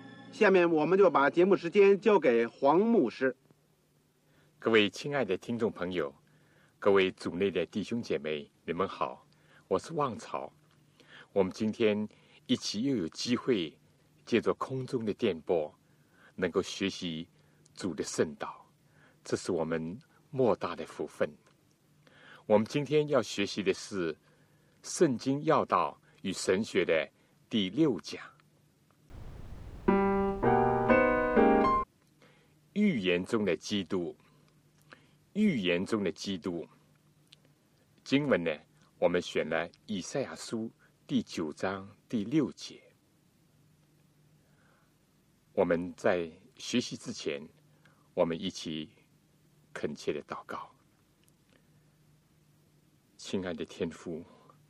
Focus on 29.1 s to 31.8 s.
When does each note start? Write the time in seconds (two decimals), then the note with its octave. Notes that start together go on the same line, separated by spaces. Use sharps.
29.88 G3
30.43 B2 A#3 G4 F#5
30.89 B3 D#4 C5 C#7 E7
31.36 G#3 A#3 C#4 D#4 G4
31.64 C6